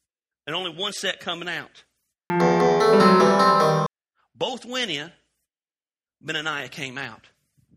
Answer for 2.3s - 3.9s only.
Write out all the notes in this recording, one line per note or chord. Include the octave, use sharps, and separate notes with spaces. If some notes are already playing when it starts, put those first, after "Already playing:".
Already playing: F3
E2
E2
A3
G3
F#3 C4
E3 G3
C4
D#3